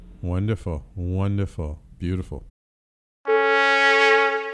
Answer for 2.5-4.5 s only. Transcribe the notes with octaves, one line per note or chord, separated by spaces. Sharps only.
C#4 A4